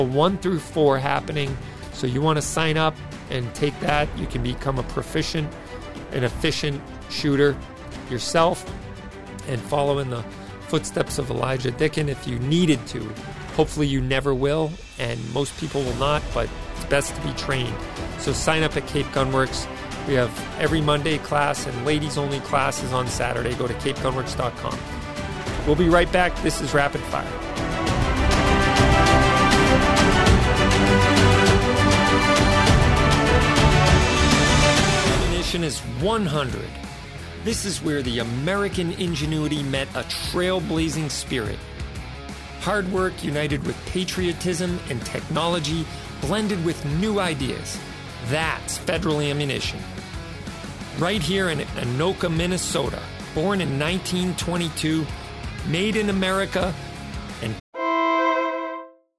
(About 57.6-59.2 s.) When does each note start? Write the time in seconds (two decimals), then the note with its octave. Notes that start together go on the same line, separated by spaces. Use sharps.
57.76 E4 C5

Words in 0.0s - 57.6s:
1 through 4 happening, so you want to sign up and take that. You can become a proficient and efficient shooter yourself and follow in the footsteps of Elijah Dicken if you needed to. Hopefully, you never will, and most people will not, but it's best to be trained. So sign up at Cape Gunworks. We have every Monday class and ladies only classes on Saturday. Go to capegunworks.com. We'll be right back. This is Rapid Fire. Ammunition is 100. This is where the American ingenuity met a trailblazing spirit. Hard work united with patriotism and technology blended with new ideas. That's federal ammunition. Right here in Anoka, Minnesota, born in 1922, made in America, and